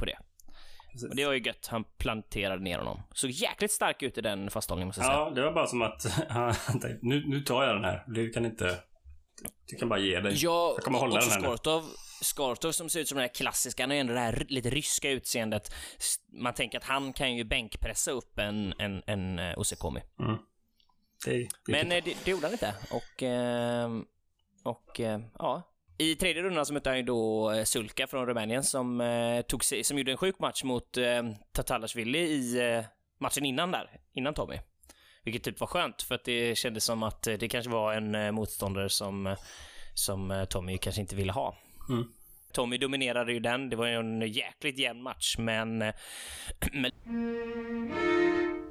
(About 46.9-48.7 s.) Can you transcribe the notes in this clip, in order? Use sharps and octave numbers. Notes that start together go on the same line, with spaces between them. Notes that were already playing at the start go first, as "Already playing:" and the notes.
A#3
D#4 F4 A4